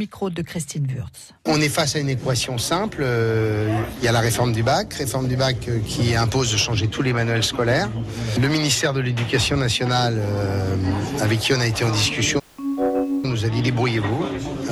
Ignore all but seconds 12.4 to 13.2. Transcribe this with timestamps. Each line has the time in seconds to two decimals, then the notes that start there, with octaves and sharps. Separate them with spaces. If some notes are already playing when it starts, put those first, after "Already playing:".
12.59 C#4
12.77 F#4 B4 D5 F#5
12.95 C#4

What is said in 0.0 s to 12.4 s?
micro de Christine Wurtz. On est face à une équation simple. Euh, il y a la réforme du bac, réforme du bac euh, qui impose de changer tous les manuels scolaires. Le ministère de l'Éducation nationale, euh, avec qui on a été en discussion,